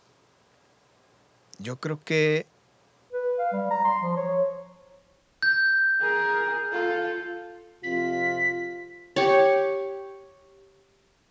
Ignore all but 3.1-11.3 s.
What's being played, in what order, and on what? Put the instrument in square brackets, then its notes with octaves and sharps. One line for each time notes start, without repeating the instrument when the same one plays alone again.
[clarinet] B4
F5
G3
A#5
C6
F3
C#5
[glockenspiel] G6
[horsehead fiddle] G#4 A#4
F4 A4
[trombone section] F2 C3 F4 [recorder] B6
[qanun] G4 C#5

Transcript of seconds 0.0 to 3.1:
yo creo que